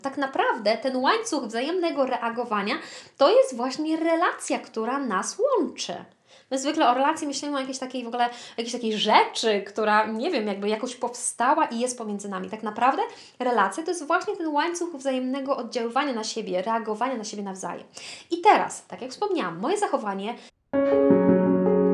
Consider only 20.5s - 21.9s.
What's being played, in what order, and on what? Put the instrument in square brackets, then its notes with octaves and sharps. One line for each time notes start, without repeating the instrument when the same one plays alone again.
[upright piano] C#4
G#4
F#3
F#3
C#4
G#4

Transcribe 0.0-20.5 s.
Tak naprawdę ten łańcuch wzajemnego reagowania to jest właśnie relacja, która nas łączy. My zwykle o relacji myślimy o jakiejś takiej w ogóle, jakiejś takiej rzeczy, która, nie wiem, jakby jakoś powstała i jest pomiędzy nami. Tak naprawdę relacja to jest właśnie ten łańcuch wzajemnego oddziaływania na siebie, reagowania na siebie nawzajem. I teraz, tak jak wspomniałam, moje zachowanie